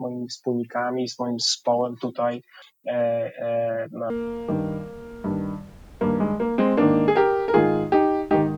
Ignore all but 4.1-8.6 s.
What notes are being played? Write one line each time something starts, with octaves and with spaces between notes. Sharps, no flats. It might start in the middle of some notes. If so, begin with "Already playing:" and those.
Already playing: A#3
G2 D#3
G2 D#3
G2 D#3 A#3
G#3
A#3
G#3 C4
G#2 D#3 A#3 D4
G#4
G4 A#4
A#4
G#2 D#3 F4 G#4
D#4 G4
G#2 D#3 D#4 G4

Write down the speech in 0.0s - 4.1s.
moimi wspólnikami, z moim zespołem tutaj, e,